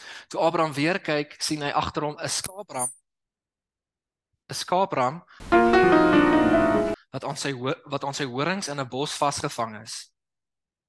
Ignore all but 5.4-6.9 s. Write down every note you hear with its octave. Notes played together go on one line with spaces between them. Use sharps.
A#3 F4
F#4
F3
D#4
F3 D4
D#4
A2
E4
G#3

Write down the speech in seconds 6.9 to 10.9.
wat aan sy wat aan sy horings in 'n bos vasgevang is.